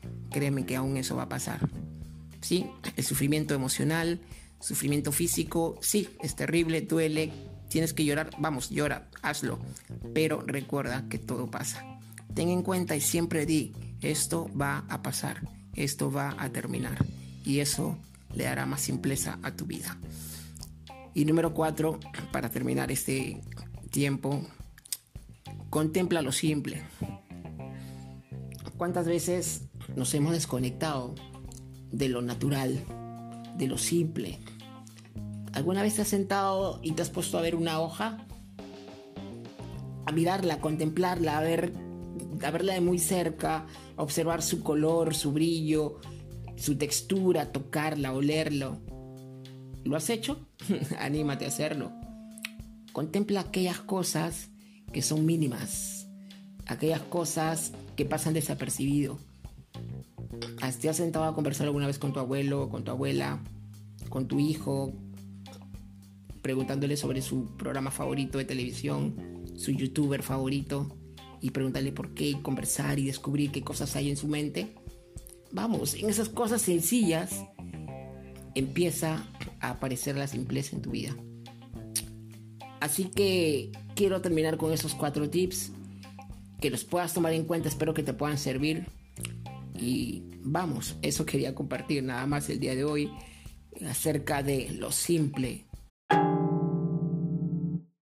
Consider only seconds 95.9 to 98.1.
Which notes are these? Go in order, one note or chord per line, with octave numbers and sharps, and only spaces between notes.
F2 D3 E3 G4 G#5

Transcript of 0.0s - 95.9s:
créeme que aún eso va a pasar. Sí, el sufrimiento emocional, sufrimiento físico, sí, es terrible, duele, tienes que llorar, vamos, llora, hazlo, pero recuerda que todo pasa. Ten en cuenta y siempre di, esto va a pasar, esto va a terminar y eso le dará más simpleza a tu vida. Y número cuatro, para terminar este tiempo, contempla lo simple. ¿Cuántas veces nos hemos desconectado de lo natural, de lo simple? ¿Alguna vez te has sentado y te has puesto a ver una hoja? A mirarla, a contemplarla, a, ver, a verla de muy cerca, a observar su color, su brillo, su textura, tocarla, olerlo. ¿Lo has hecho? Anímate a hacerlo. Contempla aquellas cosas que son mínimas, aquellas cosas que pasan desapercibido. ¿Te has sentado a conversar alguna vez con tu abuelo, con tu abuela, con tu hijo, preguntándole sobre su programa favorito de televisión, su youtuber favorito, y preguntarle por qué, y conversar y descubrir qué cosas hay en su mente? Vamos, en esas cosas sencillas empieza a aparecer la simpleza en tu vida. Así que quiero terminar con esos cuatro tips que los puedas tomar en cuenta, espero que te puedan servir. Y vamos, eso quería compartir nada más el día de hoy acerca de lo simple